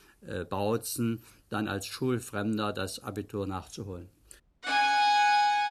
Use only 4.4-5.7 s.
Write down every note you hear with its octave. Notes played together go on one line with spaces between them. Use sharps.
F#5 G#5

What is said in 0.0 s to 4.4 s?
äh, Bautzen dann als Schulfremder das Abitur nachzuholen.